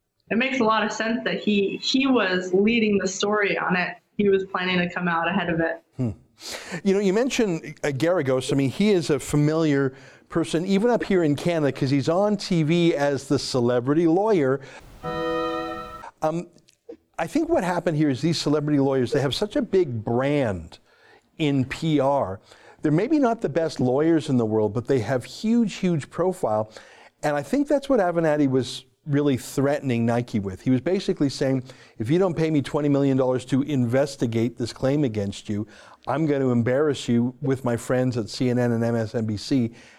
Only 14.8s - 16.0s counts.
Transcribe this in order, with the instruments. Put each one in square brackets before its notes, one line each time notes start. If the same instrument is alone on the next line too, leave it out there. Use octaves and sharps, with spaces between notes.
[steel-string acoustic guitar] E3 G#3 [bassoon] B3 [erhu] D#5 [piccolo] E6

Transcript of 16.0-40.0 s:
Um, I think what happened here is these celebrity lawyers, they have such a big brand in PR. They're maybe not the best lawyers in the world, but they have huge, huge profile. And I think that's what Avenatti was really threatening Nike with. He was basically saying, if you don't pay me $20 million to investigate this claim against you, I'm going to embarrass you with my friends at CNN and MSNBC